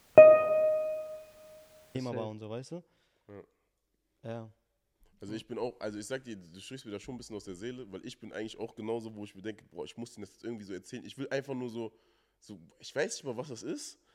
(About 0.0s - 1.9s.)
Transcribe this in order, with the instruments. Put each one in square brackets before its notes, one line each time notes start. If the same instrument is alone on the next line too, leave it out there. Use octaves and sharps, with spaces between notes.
[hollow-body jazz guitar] D#5